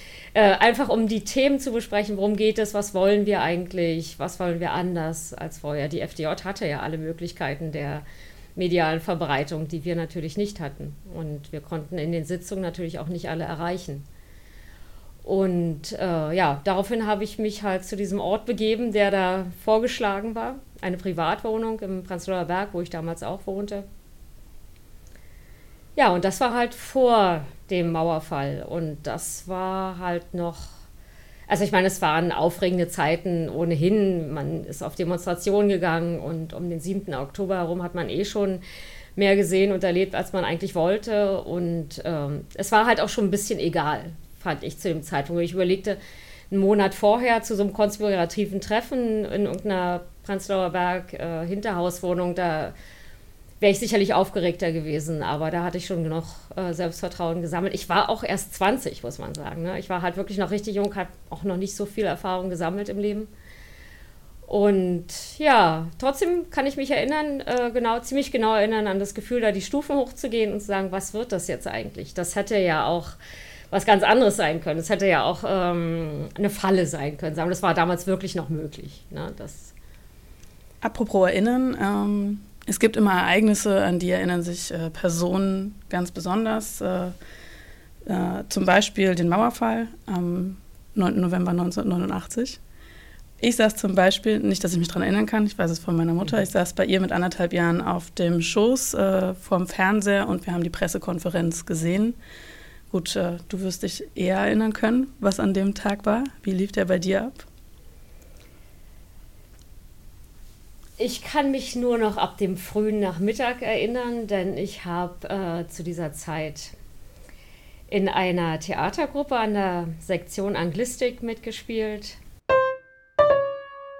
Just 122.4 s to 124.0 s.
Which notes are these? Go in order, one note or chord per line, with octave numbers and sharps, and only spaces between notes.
C5
D5
C#5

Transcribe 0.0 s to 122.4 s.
Äh, einfach um die Themen zu besprechen, worum geht es, was wollen wir eigentlich, was wollen wir anders als vorher. Die FDJ hatte ja alle Möglichkeiten der medialen Verbreitung, die wir natürlich nicht hatten. Und wir konnten in den Sitzungen natürlich auch nicht alle erreichen. Und äh, ja, daraufhin habe ich mich halt zu diesem Ort begeben, der da vorgeschlagen war. Eine Privatwohnung im Prenzlauer Berg, wo ich damals auch wohnte. Ja, und das war halt vor dem Mauerfall. Und das war halt noch, also ich meine, es waren aufregende Zeiten ohnehin. Man ist auf Demonstrationen gegangen und um den 7. Oktober herum hat man eh schon mehr gesehen und erlebt, als man eigentlich wollte. Und ähm, es war halt auch schon ein bisschen egal, fand ich zu dem Zeitpunkt. Ich überlegte, einen Monat vorher zu so einem konspirativen Treffen in irgendeiner Prenzlauer Berg äh, Hinterhauswohnung, da wäre ich sicherlich aufgeregter gewesen, aber da hatte ich schon genug äh, Selbstvertrauen gesammelt. Ich war auch erst 20, muss man sagen. Ne? Ich war halt wirklich noch richtig jung, habe auch noch nicht so viel Erfahrung gesammelt im Leben. Und ja, trotzdem kann ich mich erinnern, äh, genau, ziemlich genau erinnern an das Gefühl, da die Stufen hochzugehen und zu sagen, was wird das jetzt eigentlich? Das hätte ja auch was ganz anderes sein können. Es hätte ja auch ähm, eine Falle sein können. Das war damals wirklich noch möglich. Ne? Das Apropos erinnern, ähm es gibt immer Ereignisse, an die erinnern sich äh, Personen ganz besonders. Äh, äh, zum Beispiel den Mauerfall am 9. November 1989. Ich saß zum Beispiel, nicht, dass ich mich daran erinnern kann, ich weiß es von meiner Mutter, ich saß bei ihr mit anderthalb Jahren auf dem Schoß äh, vorm Fernseher und wir haben die Pressekonferenz gesehen. Gut, äh, du wirst dich eher erinnern können, was an dem Tag war. Wie lief der bei dir ab? Ich kann mich nur noch ab dem frühen Nachmittag erinnern, denn ich habe äh, zu dieser Zeit in einer Theatergruppe an der Sektion Anglistik mitgespielt